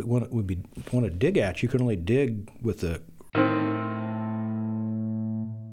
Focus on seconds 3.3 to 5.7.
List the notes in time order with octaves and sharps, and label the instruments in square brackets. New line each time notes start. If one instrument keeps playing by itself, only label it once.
[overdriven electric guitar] A2 [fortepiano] D#3 C4